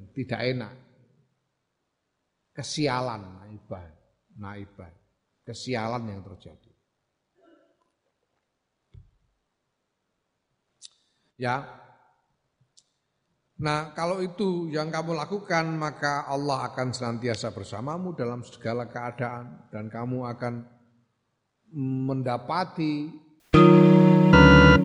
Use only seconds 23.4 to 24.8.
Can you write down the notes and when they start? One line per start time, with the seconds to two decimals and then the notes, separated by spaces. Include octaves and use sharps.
23.54 D#3 F#3 F4 D#6
24.33 D2 C#4 B4 A#5 F6